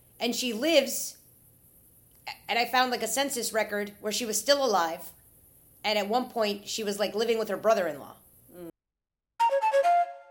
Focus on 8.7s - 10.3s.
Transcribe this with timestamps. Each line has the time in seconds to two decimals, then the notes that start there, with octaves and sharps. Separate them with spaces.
9.40 A#5
9.51 C#5
9.62 A5
9.73 C#5
9.84 F5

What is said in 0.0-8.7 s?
and she lives. And I found like a census record where she was still alive, and at one point she was like living with her brother-in-law.